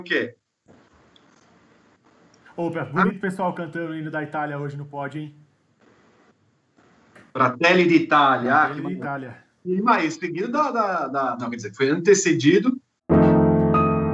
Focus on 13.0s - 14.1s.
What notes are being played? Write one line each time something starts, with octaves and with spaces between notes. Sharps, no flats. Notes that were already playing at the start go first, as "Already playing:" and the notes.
F2 D#3 A3 D#4
D#6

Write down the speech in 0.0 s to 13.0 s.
o quê? Opa, bonito ah. pessoal cantando o hino da Itália hoje no pódio, hein? Fratelli d'Italia. Fratelli ah, d'Italia. E mais, seguido da, da, da, Não, quer dizer, foi antecedido